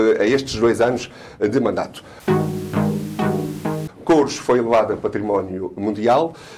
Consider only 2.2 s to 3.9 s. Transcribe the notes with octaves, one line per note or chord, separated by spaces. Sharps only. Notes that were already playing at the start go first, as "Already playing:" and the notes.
G2 D#3 G#3 F#4
G2 D#3 G#3
G2 D#3 G#3 F#4
D#3 G#3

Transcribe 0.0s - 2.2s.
a estes dois anos de mandato.